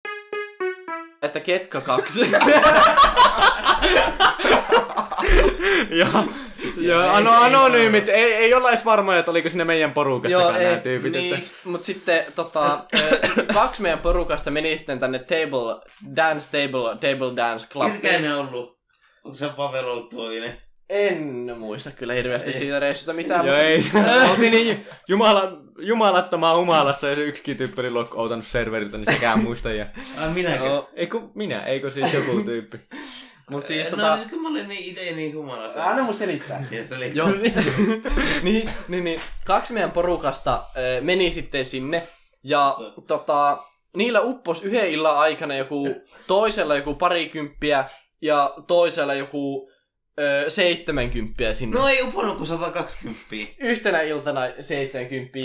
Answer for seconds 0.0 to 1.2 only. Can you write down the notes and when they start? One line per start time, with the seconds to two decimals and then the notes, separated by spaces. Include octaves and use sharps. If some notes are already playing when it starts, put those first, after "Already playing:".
0.05 G#4
0.33 G#4
0.60 F#4
0.88 E4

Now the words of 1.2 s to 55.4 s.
että ketkä kaksi. Joo. Joo, ano, anonyymit, ei, ei olla edes varmoja, että oliko sinne meidän porukassakaan nämä tyypit. niin, Että... mutta sitten tota, kaksi meidän porukasta meni sitten tänne table, dance table, table dance club. Ketkä ne ollut? Onko se Pavel ollut toinen? En muista kyllä hirveästi siitä reissusta mitään. Joo, mutta- ei. Oltiin niin jumala, jumalattomaa humalassa ja se yksikin tyyppi oli lock serveriltä, niin sekään muista. Ja... Ai minäkö? Joo, Ei kun minä, eikö siis joku tyyppi. Mut siis no tota... siis kun mä olin niin ite niin humalassa. Anna mun selittää. Joo. niin, niin, niin, kaksi meidän porukasta ö, meni sitten sinne. Ja tota, niillä uppos yhden illan aikana joku, toisella joku parikymppiä ja toisella joku ö, seitsemänkymppiä sinne. No ei uponnut kuin 120. Yhtenä iltana seitsemänkymppiä.